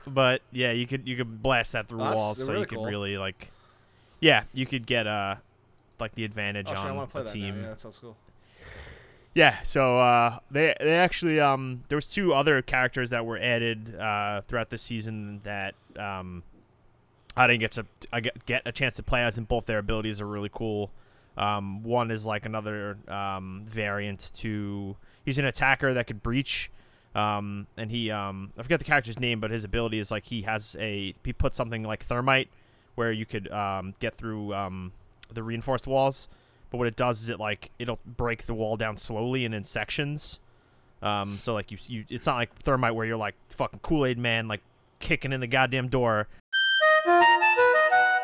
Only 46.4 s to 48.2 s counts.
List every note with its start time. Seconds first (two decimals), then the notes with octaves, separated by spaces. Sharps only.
46.53 G6
46.82 D#5
47.07 F4
47.21 A#5
47.41 A5
47.58 B4
47.74 D#5
47.91 F#5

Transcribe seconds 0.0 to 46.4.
but yeah, you could you could blast that through walls, so really you could cool. really like, yeah, you could get uh like the advantage Oh, on want to play the team. now. Yeah, that sounds cool. Yeah, so uh, they they actually um there was two other characters that were added uh, throughout the season that um I didn't get to I get, get a chance to play as, and both their abilities are really cool. Um, one is like another um, variant to he's an attacker that could breach. Um, and he um I forget the character's name, but his ability is like he has a he puts something like thermite where you could get through the reinforced walls. But what it does is it like it'll break the wall down slowly and in sections. Um, so like you, you, it's not like thermite where you're like fucking Kool Aid Man like kicking in the goddamn door.